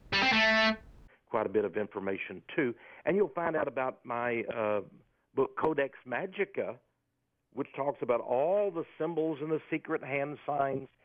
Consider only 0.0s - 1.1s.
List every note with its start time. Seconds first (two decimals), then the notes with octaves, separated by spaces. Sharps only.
0.13 G3
0.23 C4
0.32 A3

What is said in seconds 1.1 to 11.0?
quite a bit of information too. And you'll find out about my uh, book Codex Magica, which talks about all the symbols and the secret hand signs,